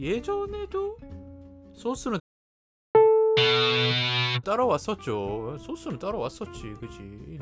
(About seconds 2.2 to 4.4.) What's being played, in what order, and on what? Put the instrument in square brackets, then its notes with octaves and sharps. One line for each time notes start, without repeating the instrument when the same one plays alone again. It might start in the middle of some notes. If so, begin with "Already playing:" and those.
[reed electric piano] A4
[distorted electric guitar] B2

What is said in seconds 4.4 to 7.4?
따라왔었죠. 소스는 따라왔었지 그지?